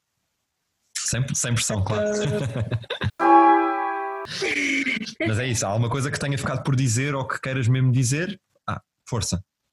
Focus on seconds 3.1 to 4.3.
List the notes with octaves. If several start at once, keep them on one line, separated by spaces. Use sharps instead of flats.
E4 G4 C#5 G#5